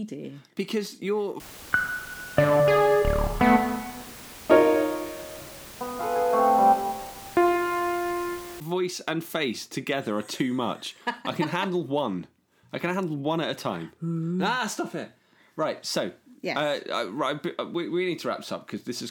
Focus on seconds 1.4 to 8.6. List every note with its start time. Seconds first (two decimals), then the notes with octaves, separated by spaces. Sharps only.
1.74 F#6
2.38 D3 D5
2.68 G#4
3.05 D1
3.41 A3 B3
4.50 D#4 F4 A#4 C#5 D#5
5.81 B3
5.99 F4 G#4 A4 B4
6.15 G#4
6.33 A3 C4 A4
6.58 G3
7.37 F4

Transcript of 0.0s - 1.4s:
do. Because your